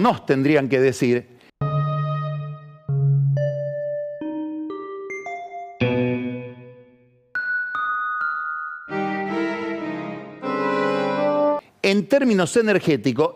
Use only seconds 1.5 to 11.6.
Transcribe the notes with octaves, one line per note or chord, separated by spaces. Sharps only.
D3 D#5
C#3
D5
D#4
G4
C7
F5
B2
F#6
D#6
F6
D#3 G3 D#4 G4
G#3 E4 A4 A#4
C#3 F3 G#3 D#4
D3 G3 C4 C#4 G#4 B4
D4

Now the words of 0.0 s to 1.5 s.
nos tendrían que decir,